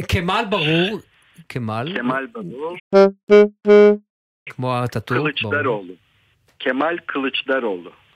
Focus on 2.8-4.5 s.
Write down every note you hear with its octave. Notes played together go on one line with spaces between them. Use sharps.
G3
G#3
G#3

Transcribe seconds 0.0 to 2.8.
כמאל ברור. כמאל? כמאל ברור.